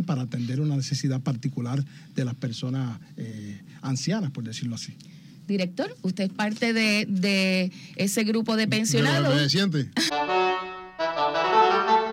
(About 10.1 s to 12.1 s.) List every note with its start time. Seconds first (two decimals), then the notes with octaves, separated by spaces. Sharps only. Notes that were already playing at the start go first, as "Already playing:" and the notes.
10.11 D3 D4
10.28 F#3 F#4
11.00 E3 E4
11.16 D3 D4
11.34 E3 E4
11.44 F#3 F#4
11.52 A3 A4
11.61 F#3 F#4
11.70 G3 G4
11.87 A3 A4